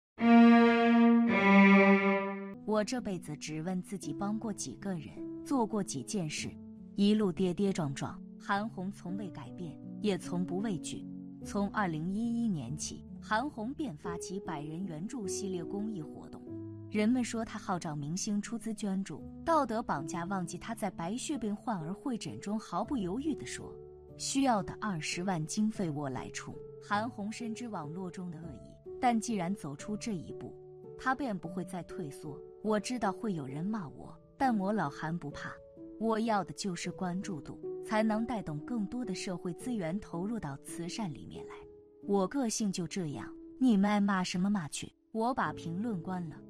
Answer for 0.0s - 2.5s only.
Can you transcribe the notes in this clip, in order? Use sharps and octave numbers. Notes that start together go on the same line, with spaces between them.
A#3
G3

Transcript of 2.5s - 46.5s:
我这辈子只问自己帮过几个人，做过几件事，一路跌跌撞撞，韩红从未改变，也从不畏惧。从二零一一年起，韩红便发起百人援助系列公益活动。人们说她号召明星出资捐助，道德绑架，忘记她在白血病患儿会诊中毫不犹豫地说：“需要的二十万经费我来出。”韩红深知网络中的恶意，但既然走出这一步，她便不会再退缩。我知道会有人骂我，但我老韩不怕。我要的就是关注度，才能带动更多的社会资源投入到慈善里面来。我个性就这样，你们爱骂什么骂去，我把评论关了。